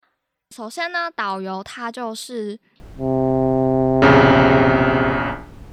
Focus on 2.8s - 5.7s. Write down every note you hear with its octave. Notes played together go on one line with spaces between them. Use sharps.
C3
A#1 E2 C#3